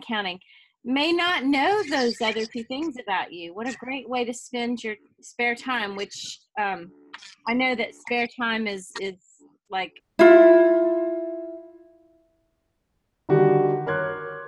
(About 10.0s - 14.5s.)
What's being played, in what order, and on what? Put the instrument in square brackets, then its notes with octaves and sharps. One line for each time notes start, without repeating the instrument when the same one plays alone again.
[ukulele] E4 F4
[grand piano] D3 D#3 G3 F#4 G4
A#4 C#5 C6 D6 F#6 G#6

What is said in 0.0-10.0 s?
accounting, may not know those other two things about you. What a great way to spend your spare time, which um, I know that spare time is, is like